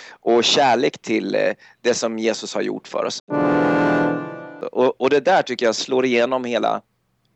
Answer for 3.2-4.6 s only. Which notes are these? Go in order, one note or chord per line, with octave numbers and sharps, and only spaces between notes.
B2 D3 E3 F3 G#3 D4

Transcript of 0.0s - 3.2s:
och kärlek till uh, det som Jesus har gjort för oss.